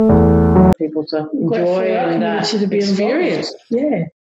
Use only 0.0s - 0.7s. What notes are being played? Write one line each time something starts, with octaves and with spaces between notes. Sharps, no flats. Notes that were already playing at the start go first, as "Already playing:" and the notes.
Already playing: A3
E2
F#3